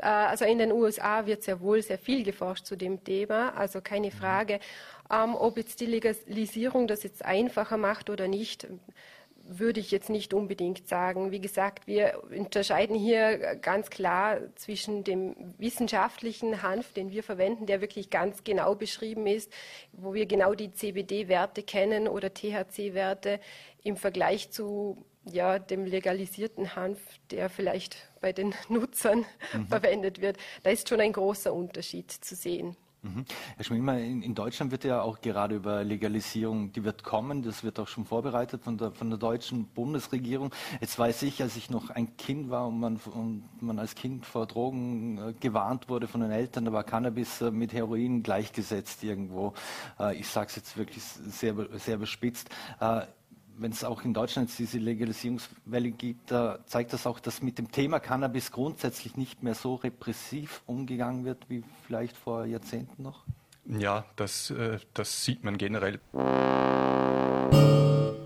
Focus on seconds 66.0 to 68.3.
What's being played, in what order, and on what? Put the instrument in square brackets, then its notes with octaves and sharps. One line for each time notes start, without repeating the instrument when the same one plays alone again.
[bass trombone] C2
[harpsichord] A2 A#4 D#5 [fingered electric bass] D3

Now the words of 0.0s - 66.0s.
also in den USA wird sehr wohl sehr viel geforscht zu dem Thema, also keine mhm. Frage. Ähm, ob jetzt die Legalisierung das jetzt einfacher macht oder nicht, würde ich jetzt nicht unbedingt sagen. Wie gesagt, wir unterscheiden hier ganz klar zwischen dem wissenschaftlichen Hanf, den wir verwenden, der wirklich ganz genau beschrieben ist, wo wir genau die CBD-Werte kennen oder THC-Werte im Vergleich zu ja, dem legalisierten Hanf, der vielleicht bei den Nutzern mhm. verwendet wird. Da ist schon ein großer Unterschied zu sehen. Mhm. Herr Schmidtmann, in, in, Deutschland wird ja auch gerade über Legalisierung, die wird kommen, das wird auch schon vorbereitet von der, von der deutschen Bundesregierung. Jetzt weiß ich, als ich noch ein Kind war und man, und man als Kind vor Drogen äh, gewarnt wurde von den Eltern, da war Cannabis äh, mit Heroin gleichgesetzt irgendwo. Äh, ich sage es jetzt wirklich sehr, sehr bespitzt. Wenn es auch in Deutschland diese Legalisierungswelle gibt, da zeigt das auch, dass mit dem Thema Cannabis grundsätzlich nicht mehr so repressiv umgegangen wird wie vielleicht vor Jahrzehnten noch? Ja, das, äh, das sieht man generell,